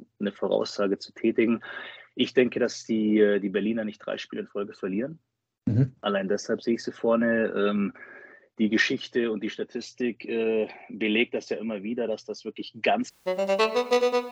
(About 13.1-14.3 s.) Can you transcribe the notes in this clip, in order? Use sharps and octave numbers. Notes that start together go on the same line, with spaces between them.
F#3
G3
G3
A3
B3
B3
B3
B3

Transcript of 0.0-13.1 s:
eine Voraussage zu tätigen. Ich denke, dass die, äh, die Berliner nicht drei Spiele in Folge verlieren. Mhm. Allein deshalb sehe ich sie vorne. Ähm, die Geschichte und die Statistik äh, belegt das ja immer wieder, dass das wirklich ganz,